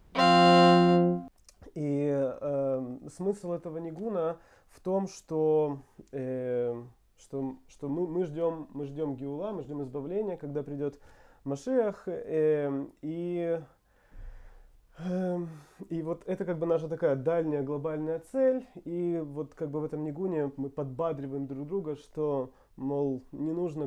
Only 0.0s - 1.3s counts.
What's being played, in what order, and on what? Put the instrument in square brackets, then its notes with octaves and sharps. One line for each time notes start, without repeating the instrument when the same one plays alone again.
[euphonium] F3 [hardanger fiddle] C4 F5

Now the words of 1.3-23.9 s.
И э, смысл этого нигуна в том, что, э, что, что мы, мы, ждем, мы ждем Геула, мы ждем избавления, когда придет Машиах, э, и Эм, и вот это как бы наша такая дальняя глобальная цель. И вот как бы в этом нигуне мы подбадриваем друг друга, что, мол, не нужно